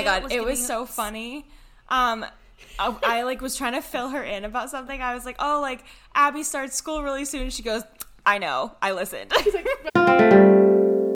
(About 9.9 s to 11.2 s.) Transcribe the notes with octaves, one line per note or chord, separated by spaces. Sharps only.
F4
C4
A3
G3